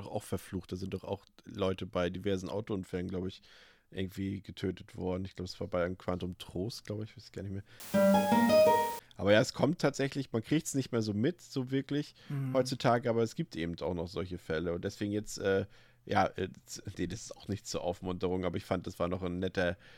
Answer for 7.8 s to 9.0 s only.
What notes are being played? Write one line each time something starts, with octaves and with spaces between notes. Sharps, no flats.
G3
G#5
A#3
D#5
A#4